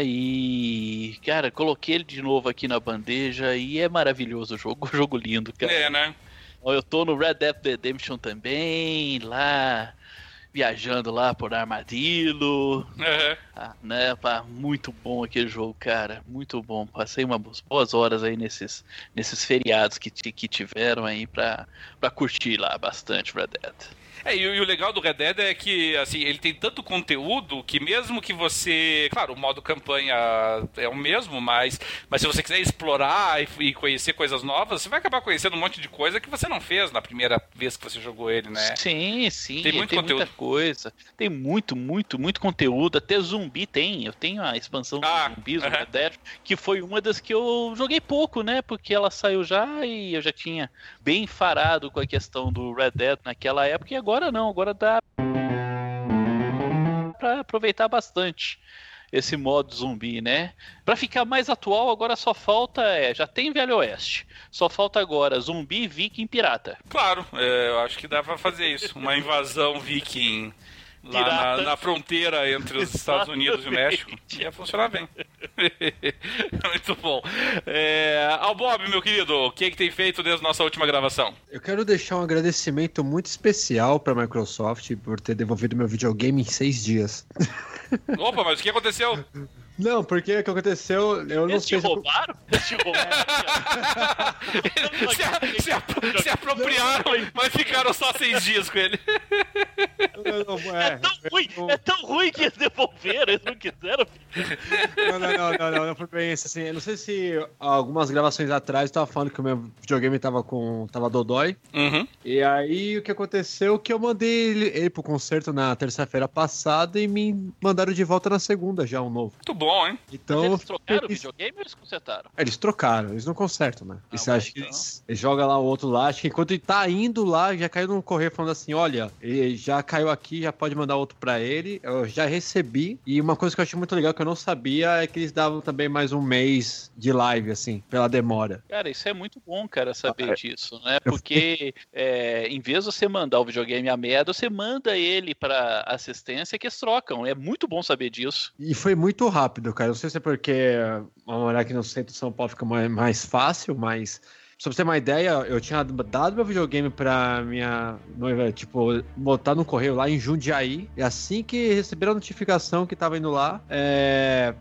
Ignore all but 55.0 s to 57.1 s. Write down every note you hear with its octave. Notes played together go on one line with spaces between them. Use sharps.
C3
C3
B2
A2
A#2
B2
C3
C#3
D#3
E3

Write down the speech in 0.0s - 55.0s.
E, cara, coloquei ele de novo aqui na bandeja e é maravilhoso o jogo, jogo lindo, cara. É, né? Eu tô no Red Dead Redemption também, lá viajando lá por Armadillo. Uhum. Ah, né, pá, muito bom aquele jogo, cara. Muito bom. Passei umas boas horas aí nesses, nesses feriados que, que tiveram aí pra, pra curtir lá bastante Red Dead. É, e, e, o legal do Red Dead é que, assim, ele tem tanto conteúdo que mesmo que você... Claro, o modo campanha é o mesmo, mas, mas se você quiser explorar e, e conhecer coisas novas, você vai acabar conhecendo um monte de coisa que você não fez na primeira vez que você jogou ele, né? Sim, sim. Tem muito tem conteúdo. muita coisa. Tem muito, muito, muito conteúdo. Até zumbi tem. Eu tenho a expansão ah, do zumbis, uh -huh. Red Dead, que foi uma das que eu joguei pouco, né? Porque ela saiu já e eu já tinha bem farado com a questão do Red Dead naquela época e agora não, agora dá